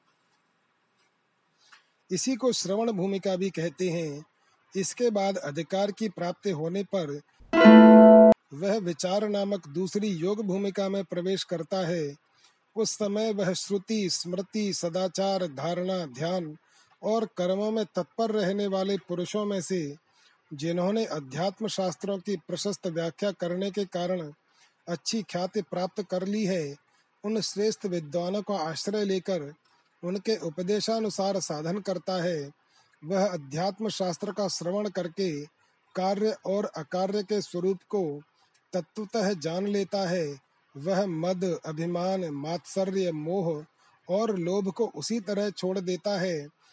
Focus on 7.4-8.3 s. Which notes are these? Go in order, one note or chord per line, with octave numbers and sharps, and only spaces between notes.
A3 E4 F4 B4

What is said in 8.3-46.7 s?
वह विचार नामक दूसरी योग भूमिका में प्रवेश करता है। उस समय वह श्रुति, स्मृति, सदाचार, धारणा, ध्यान और कर्मों में तत्पर रहने वाले पुरुषों में से, जिन्होंने अध्यात्म शास्त्रों की प्रशस्त व्याख्या करने के कारण अच्छी ख्याति प्राप्त कर ली है, उन श्रेष्ठ विद्वानों का आश्रय लेकर उनके उपदेशानुसार साधन करता है। वह अध्यात्म शास्त्र का श्रवण करके कार्य और अकार्य के स्वरूप को तत्वतः जान लेता है। वह मद, अभिमान, मात्सर्य, मोह और लोभ को उसी तरह छोड़ देता है।